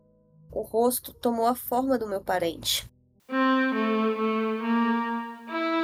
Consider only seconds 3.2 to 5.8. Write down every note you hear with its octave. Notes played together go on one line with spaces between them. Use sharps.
C4
A3
A3
A#3
E4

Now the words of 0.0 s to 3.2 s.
O rosto tomou a forma do meu parente.